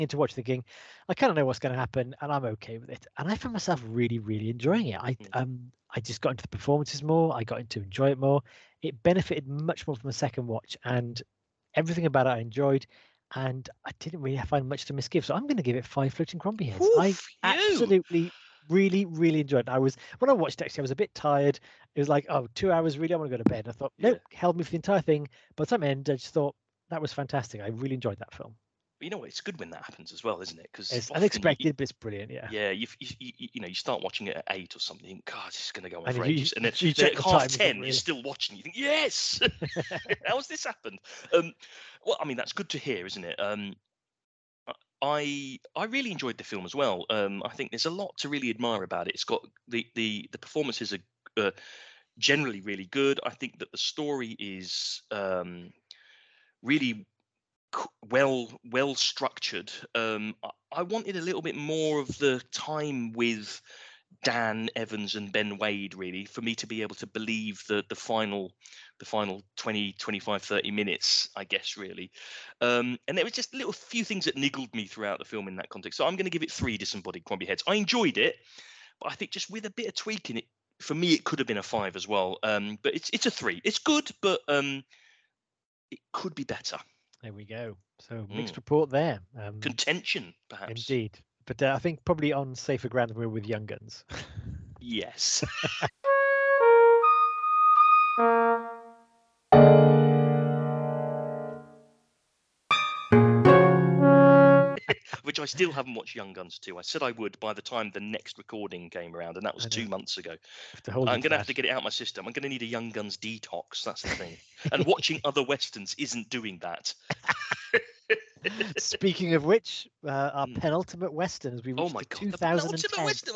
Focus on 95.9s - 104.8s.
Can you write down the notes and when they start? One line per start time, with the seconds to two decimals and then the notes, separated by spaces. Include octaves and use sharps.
96.06 C#5
96.60 A#4
97.03 D#6
97.41 D#6
97.76 D#6
98.18 A#3
99.52 D3 A#3 G#4 D5 D#5 F#5
102.71 D6 D#6
103.12 A#2 G#4
103.45 C#3 F3 F#4 C5 C#5
104.01 C#4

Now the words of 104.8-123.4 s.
which I still haven't watched Young Guns 2. I said I would by the time the next recording came around, and that was two months ago. Have to hold I'm going to have to get it out of my system. I'm going to need a Young Guns detox. That's the thing. and watching other westerns isn't doing that. Speaking of which, uh, our Mm. penultimate Western as we reach Oh my the god, the penultimate western.